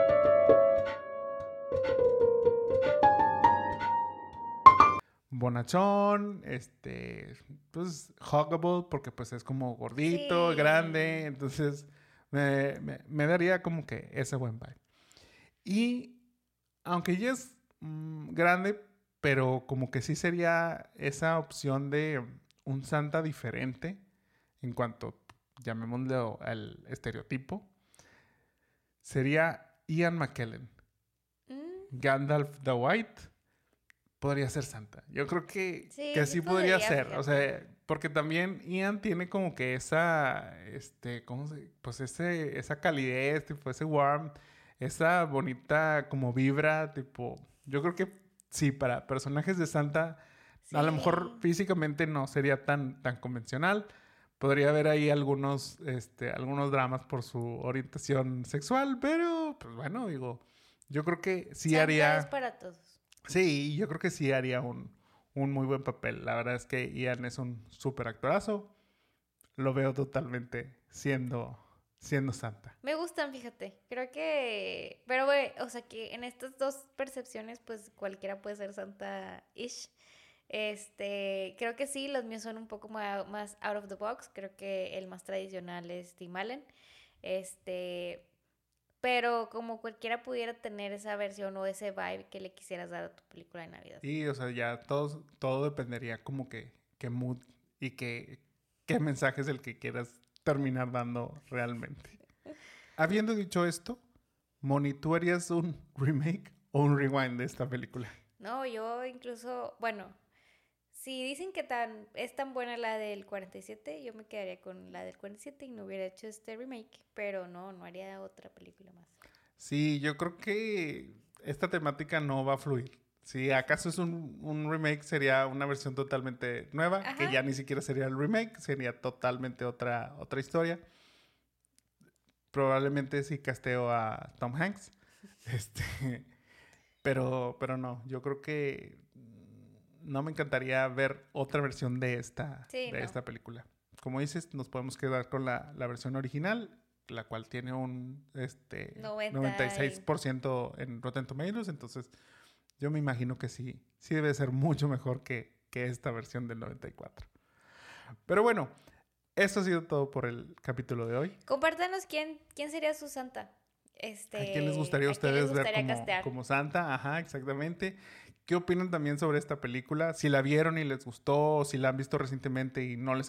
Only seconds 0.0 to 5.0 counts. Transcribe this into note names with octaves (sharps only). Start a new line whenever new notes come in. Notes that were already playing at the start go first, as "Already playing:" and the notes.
Already playing: C#5 E5
D5
D5
C#5
C5
C5
B4
A#4
A#4
A#4
C5
D5
G#5
A5
A#5
C6
D6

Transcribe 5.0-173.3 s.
bonachón, este, pues huggable, porque pues es como gordito, Sí. grande, entonces me, me- me daría como que ese buen vibe. Y aunque ya es mm, grande, pero como que sí sería esa opción de un Santa diferente en cuanto, llamémoslo al estereotipo, sería Ian McKellen. Mm, Gandalf the White podría ser Santa. Yo creo que Sí, que sí podría podría, ser. O sea, porque también Ian tiene como que esa, este, ¿cómo se? Pues ese, esa calidez, tipo ese warm, esa bonita como vibra, tipo, yo creo que sí, para personajes de Santa, a lo mejor físicamente no sería tan, tan convencional. Podría haber ahí algunos, este, algunos dramas por su orientación sexual, pero, pues bueno, digo, yo creo que sí haría... es para todos. Sí, yo creo que sí haría un, un muy buen papel. La verdad es que Ian es un súper actorazo. Lo veo totalmente siendo, siendo Santa. Me gustan, fíjate. Creo que. Pero, güey, o sea que en estas dos percepciones, pues cualquiera puede ser Santa-ish. Este. Creo que sí, los míos son un poco más out of the box. Creo que el más tradicional es Tim Allen. Este. Pero como cualquiera pudiera tener esa versión o ese vibe que le quisieras dar a tu película de Navidad. Y, o sea, ya todo, todo dependería como que qué mood y qué, qué mensaje es el que quieras terminar dando realmente. Habiendo dicho esto, Moni, ¿tú harías un remake o un rewind de esta película? No, yo incluso, bueno, si dicen que tan, es tan buena la del 47, yo me quedaría con la del 47 y no hubiera hecho este remake, pero no, no haría otra película más. Sí, yo creo que esta temática no va a fluir. Si acaso es un, un remake, sería una versión totalmente nueva, que ya ni siquiera sería el remake, sería totalmente otra, otra historia. Probablemente sí casteo a Tom Hanks. Este, pero, pero no, yo creo que no me encantaría ver otra versión de esta, Sí, de no. esta película. Como dices, nos podemos quedar con la, la versión original, la cual tiene un este, 90 y- 96% en Rotten Tomatoes, entonces yo me imagino que sí, sí debe ser mucho mejor que, que esta versión del 94. Pero bueno, esto ha sido todo por el capítulo de hoy. Compártanos quién, quién sería su santa. Este, ¿A quién les gustaría a ¿a quién ustedes les ver como, como Santa? Ajá, exactamente. ¿Qué opinan también sobre esta película? Si la vieron y les gustó, o si la han visto recientemente y no les